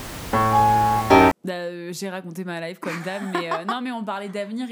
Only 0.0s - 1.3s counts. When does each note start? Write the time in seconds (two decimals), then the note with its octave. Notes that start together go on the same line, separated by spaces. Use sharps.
0.33 A2
0.52 G#5
1.10 F#2 D#4 G4 A#4 A5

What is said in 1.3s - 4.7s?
Bah, euh, J'ai raconté ma life comme dame, mais euh, non, mais on parlait d'avenir